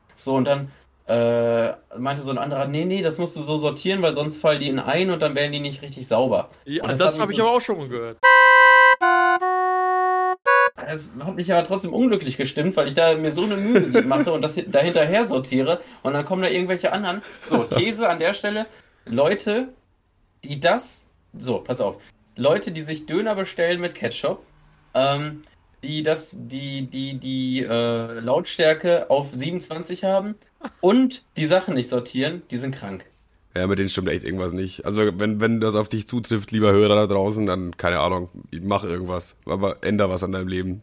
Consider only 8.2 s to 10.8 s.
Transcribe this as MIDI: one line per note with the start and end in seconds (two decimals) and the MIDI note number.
8.24 8.93 72
8.24 8.93 83
9.02 9.36 65
9.02 9.36 78
9.41 10.33 66
10.46 10.67 71
10.46 10.67 73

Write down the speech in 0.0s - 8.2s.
So, und dann äh, meinte so ein anderer, nee, nee, das musst du so sortieren, weil sonst fallen die in ein und dann werden die nicht richtig sauber. Ja, Und das, mich habe ich so- aber auch schon mal gehört.